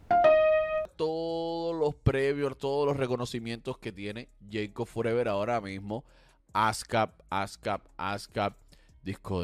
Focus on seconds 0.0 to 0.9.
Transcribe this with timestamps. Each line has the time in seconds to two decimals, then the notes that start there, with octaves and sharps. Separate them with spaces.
0.11 F5
0.24 D#5